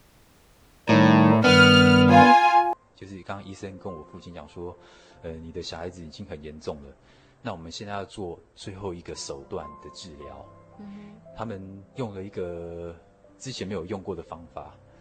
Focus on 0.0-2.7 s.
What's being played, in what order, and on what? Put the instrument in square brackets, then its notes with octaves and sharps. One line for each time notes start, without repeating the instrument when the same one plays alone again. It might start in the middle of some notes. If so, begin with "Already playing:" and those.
[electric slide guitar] A2 [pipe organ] D#3 G3 D#4
[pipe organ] G2 D#3 G3 [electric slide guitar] B3 [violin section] F6
[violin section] F4 G#5